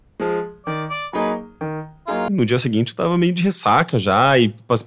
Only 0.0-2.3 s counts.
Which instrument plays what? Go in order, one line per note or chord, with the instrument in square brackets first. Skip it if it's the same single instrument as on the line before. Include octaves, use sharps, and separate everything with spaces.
[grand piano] F3 G#3
[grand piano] D#3 [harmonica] D5
[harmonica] D5
[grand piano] F#3 A#3 D#4 G#4 [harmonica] B4
[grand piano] D#3
[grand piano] F#3 A#3 D#4 G#4 [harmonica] F4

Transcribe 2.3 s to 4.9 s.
no dia seguinte eu tava meio de ressaca já, e